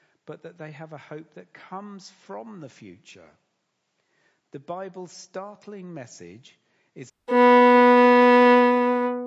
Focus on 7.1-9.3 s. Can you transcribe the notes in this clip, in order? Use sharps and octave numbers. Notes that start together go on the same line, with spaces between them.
B3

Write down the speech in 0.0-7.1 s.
but that they have a hope that comes from the future. The Bible's startling message is